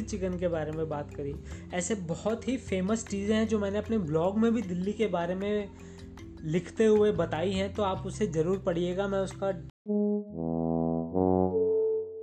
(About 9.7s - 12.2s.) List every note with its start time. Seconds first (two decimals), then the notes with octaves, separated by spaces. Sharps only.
9.88 G#3
10.32 E2
11.14 F#2
11.54 A4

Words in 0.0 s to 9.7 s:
चिकन के बारे में बात करी। ऐसे बहुत ही फ़ेमस चीज़ें हैं जो मैंने अपने ब्लॉग में भी दिल्ली के बारे में लिखते हुए बताई हैं तो आप उसे ज़रूर पढ़िएगा। मैं उसका